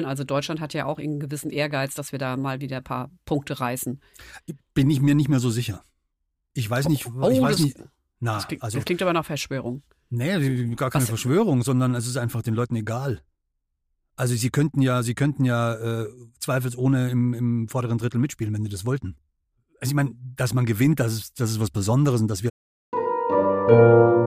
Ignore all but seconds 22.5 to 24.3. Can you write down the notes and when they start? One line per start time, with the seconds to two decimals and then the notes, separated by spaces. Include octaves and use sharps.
22.93 A#4 B4
23.30 G2 D5
23.69 A#2 A#4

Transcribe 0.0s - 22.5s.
Also Deutschland hat ja auch einen gewissen Ehrgeiz, dass wir da mal wieder ein paar Punkte reißen. bin ich mir nicht mehr so sicher. Ich weiß nicht, Oh, ich weiß das- nicht. Na, Das klingt, also das klingt aber nach Verschwörung. Nee, gar keine Was- Verschwörung, sondern es ist einfach den Leuten egal. Also sie könnten ja, sie könnten ja äh, zweifelsohne im, im vorderen Drittel mitspielen, wenn sie das wollten. Also ich meine, dass man gewinnt, das ist, das ist was Besonderes und dass wir